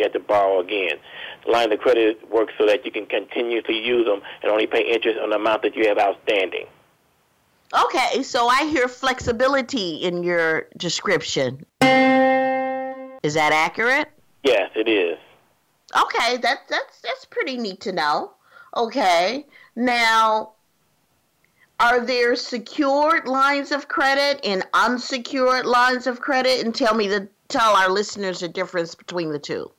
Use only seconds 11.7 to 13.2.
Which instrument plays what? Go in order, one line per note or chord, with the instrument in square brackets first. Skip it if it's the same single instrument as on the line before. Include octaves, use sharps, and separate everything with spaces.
[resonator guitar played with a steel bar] C4